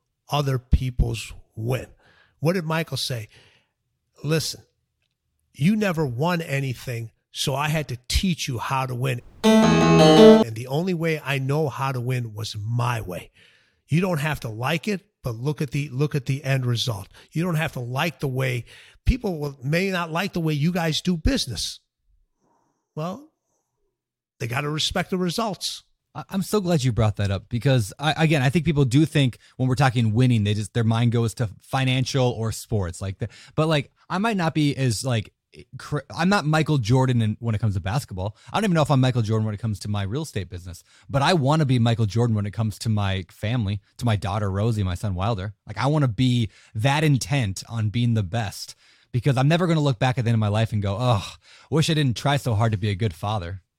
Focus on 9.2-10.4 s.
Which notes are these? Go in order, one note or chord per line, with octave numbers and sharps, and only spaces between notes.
A3
E2
E2
D#3
A3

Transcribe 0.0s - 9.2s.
other people's win. What did Michael say? Listen, you never won anything, so I had to teach you how to win.